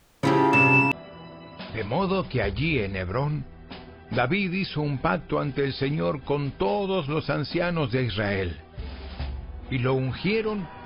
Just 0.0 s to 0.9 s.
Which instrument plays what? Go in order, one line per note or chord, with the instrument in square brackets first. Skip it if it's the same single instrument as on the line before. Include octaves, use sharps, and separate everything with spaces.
[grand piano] C#3 [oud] F3 E4 G4
[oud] G2 C3 [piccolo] E7